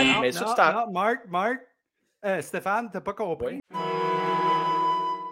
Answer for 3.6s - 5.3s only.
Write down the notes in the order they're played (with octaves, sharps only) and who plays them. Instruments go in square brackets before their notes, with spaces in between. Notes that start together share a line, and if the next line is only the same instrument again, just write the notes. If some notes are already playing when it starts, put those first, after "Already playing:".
[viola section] D#3 E3 F#3 [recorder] B5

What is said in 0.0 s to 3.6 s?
Non, mais ça, Marc, Marc, euh, Stéphane, tu n'as pas compris.